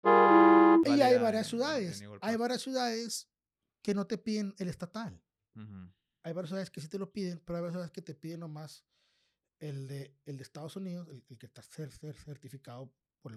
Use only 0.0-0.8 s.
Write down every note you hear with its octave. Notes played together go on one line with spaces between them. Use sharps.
G3 F4 G#4 A#4
E4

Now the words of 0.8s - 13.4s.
y válida. hay varias en- en- en ciudades, hay varias ciudades que no te piden el estatal. Hay varias ciudades que sí te lo piden, pero hay varias ciudades que te piden nomás el de, el de Estados Unidos, el, el que está cer- cer- certificado por el